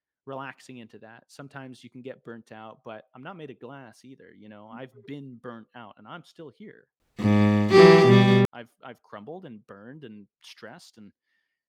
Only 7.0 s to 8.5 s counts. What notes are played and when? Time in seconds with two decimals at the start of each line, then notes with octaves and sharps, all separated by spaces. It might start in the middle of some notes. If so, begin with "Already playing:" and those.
7.20 G#2
7.72 E3 F#3 G4
8.06 B2 G3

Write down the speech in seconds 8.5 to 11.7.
I've I've crumbled and burned and stressed and